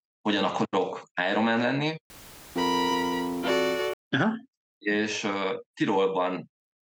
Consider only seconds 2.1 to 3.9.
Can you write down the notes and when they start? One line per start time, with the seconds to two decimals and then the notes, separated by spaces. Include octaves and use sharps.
2.55 F2 A#4 B5
2.90 F2
3.43 F2 F#4 A4 D5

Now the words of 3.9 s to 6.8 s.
Aha. és uh, Tirolban